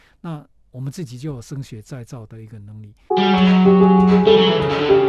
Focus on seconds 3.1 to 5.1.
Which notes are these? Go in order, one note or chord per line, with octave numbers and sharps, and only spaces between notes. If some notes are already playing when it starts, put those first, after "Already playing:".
Already playing: F#4 G#4
G3
F#3
G4
G#4
G#4
G3 A4
F#3
E3
C#3
C#3
D3
C#3 G4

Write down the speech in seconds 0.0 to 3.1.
那我们自己就有升学再造的一个能力。